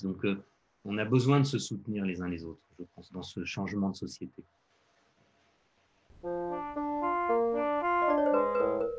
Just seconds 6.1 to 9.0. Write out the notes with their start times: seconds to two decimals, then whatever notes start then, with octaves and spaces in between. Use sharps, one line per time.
6.24 F3
6.50 D4
6.76 D4
7.02 F4
7.28 A#3
7.54 D4
7.81 F4
8.02 D#5
8.08 D4 D5
8.18 C#5
8.26 C5
8.33 G#3 B4
8.55 B4
8.59 A2 A#4
8.81 A#4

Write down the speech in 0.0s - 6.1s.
Donc, euh, on a besoin de se soutenir les uns les autres, je pense, dans ce changement de société.